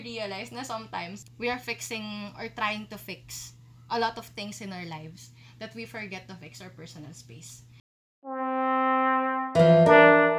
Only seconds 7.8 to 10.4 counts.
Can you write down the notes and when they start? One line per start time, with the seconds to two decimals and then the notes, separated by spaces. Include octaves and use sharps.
8.25 C4
9.55 E3 F3
9.86 D4 A#4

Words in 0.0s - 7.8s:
realized na sometimes we are fixing or trying to fix a lot of things in our lives that we forget to fix our personal space.